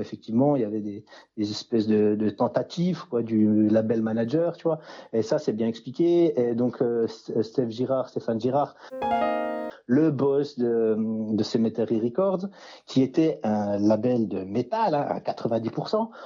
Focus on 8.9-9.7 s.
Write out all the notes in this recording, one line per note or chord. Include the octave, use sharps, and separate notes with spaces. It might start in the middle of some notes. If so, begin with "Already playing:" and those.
Already playing: C4
A#3 G#5
F5
D#4 D#5